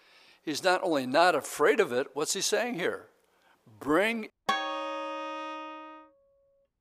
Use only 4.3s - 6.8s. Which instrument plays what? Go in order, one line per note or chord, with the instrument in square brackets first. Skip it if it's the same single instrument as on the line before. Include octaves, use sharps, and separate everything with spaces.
[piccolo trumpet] D#4 [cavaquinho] C#5 [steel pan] G5 C#6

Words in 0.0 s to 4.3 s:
He's not only not afraid of it, what's he saying here? Bring